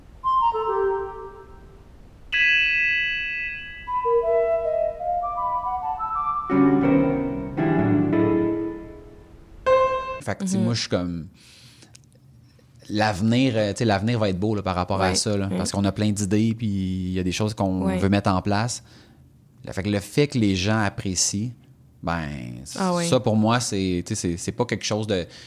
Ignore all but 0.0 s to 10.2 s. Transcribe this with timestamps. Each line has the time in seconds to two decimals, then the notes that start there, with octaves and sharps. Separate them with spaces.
0.24 C6
0.40 A#5
0.53 A4
0.67 G4
2.32 G#6 B6 D#7 E7 F#7
3.87 B5
4.05 A#4
4.22 E5
4.65 D#5
4.99 F5
5.23 D6
5.36 B5
5.65 F#5
5.82 A5
5.99 E6
6.15 D6
6.50 D3 G3 C#4 F#4
6.81 C2 D#3 B3 C#4 A#4 C5
7.57 D#3 F3 G3 D4 E4 G#4
7.79 A2 D3 F#3 D4
8.13 E4 G#4 A4 D#5
9.66 C5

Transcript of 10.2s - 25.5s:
Fait que, Mhm. moi, je suis comme. L'avenir, euh, tu sais, l'avenir va être beau là, par rapport à ça, là, parce qu'on a plein d'idées, puis il y a des choses qu'on Ouais. veut mettre en place. Le fait que le fait que les gens apprécient, ben, Ah oui. ça pour moi, c'est, c'est, c'est pas quelque chose de,